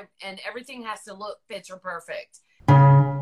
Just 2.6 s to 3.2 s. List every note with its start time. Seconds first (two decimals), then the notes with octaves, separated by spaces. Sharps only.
2.68 C#3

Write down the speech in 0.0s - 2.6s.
And everything has to look picture perfect.